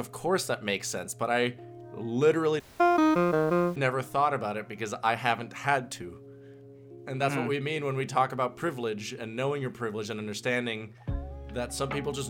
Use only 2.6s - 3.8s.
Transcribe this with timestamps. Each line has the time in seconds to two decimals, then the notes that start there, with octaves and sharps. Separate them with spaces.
2.80 F4
2.98 D#4
3.16 F3
3.32 D#3
3.51 F3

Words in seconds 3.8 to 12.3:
never thought about it because I haven't had to. And that's mm. what we mean when we talk about privilege and knowing your privilege and understanding that some people just